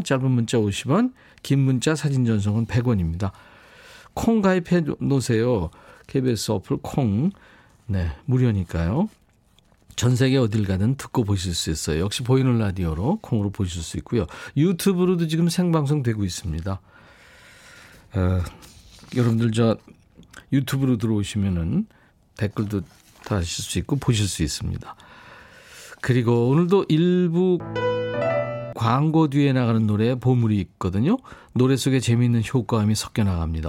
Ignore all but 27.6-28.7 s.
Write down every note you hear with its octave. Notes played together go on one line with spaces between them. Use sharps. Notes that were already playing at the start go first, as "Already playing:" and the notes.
Already playing: A2 E3
B4
B2 D5
E5
D5